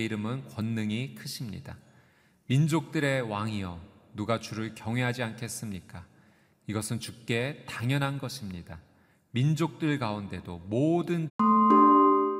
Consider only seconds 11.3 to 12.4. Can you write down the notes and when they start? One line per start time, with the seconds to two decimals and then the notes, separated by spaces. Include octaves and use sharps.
11.39 A3 C6 D#6
11.70 D4 G4 C6 D#6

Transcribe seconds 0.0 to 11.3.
이름은 권능이 크십니다. 민족들의 왕이여 누가 주를 경외하지 않겠습니까? 이것은 주께 당연한 것입니다. 민족들 가운데도 모든